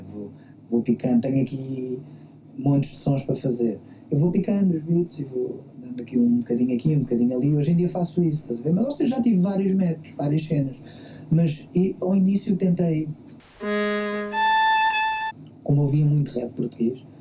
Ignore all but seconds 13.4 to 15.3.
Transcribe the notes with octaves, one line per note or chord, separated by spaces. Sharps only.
G#3
A5
A5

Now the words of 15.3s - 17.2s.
como ouvia muito rap português,